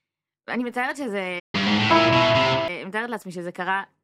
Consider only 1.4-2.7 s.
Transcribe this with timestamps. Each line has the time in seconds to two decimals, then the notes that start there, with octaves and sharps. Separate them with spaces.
1.55 G2
1.66 G#2
1.78 A2
1.90 A#2 E4
2.13 B2
2.35 C3